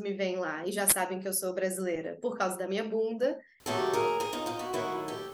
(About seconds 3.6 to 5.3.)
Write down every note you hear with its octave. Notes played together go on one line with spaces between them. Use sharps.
D#2 C#3 F#3 A3 G4 A4
G#4 A#4
G#4 A#4
D#4 F4
D#4 F4
E4 F#4
D#2 D#3 F#3 A3 E4 F#4
G4 A4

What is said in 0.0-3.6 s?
me veem lá e já sabem que eu sou brasileira por causa da minha bunda,